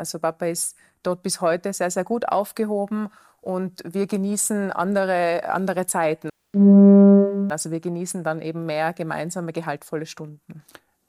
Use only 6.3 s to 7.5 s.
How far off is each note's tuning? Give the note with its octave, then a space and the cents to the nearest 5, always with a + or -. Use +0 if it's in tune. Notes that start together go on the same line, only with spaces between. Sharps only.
G3 +25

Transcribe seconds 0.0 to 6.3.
Also Papa ist dort bis heute sehr, sehr gut aufgehoben und wir genießen andere, andere Zeiten.